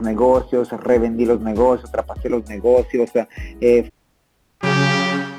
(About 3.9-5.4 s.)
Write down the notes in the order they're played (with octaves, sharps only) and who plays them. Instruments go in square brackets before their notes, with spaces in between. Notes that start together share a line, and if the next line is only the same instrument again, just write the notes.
[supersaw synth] C#3 [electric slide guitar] F#3 G#4 [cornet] G4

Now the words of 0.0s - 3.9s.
negocios, revendí los negocios, traspasé los negocios, eh,